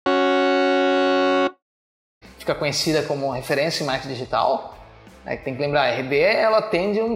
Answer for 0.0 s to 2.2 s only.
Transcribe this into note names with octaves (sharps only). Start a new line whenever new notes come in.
C#4 F#4